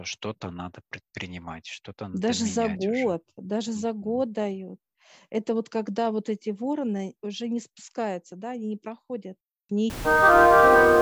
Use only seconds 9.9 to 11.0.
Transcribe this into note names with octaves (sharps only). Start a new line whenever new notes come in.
D#3 D#4
G4
F4
D#3
G4
C4 F4
B3